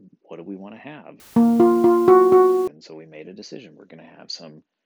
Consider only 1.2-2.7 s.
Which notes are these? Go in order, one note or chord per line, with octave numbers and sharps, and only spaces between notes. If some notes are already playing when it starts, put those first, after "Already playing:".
A#3
F4
F4
F#4
F#4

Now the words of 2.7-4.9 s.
And so we made a decision. We're going to have some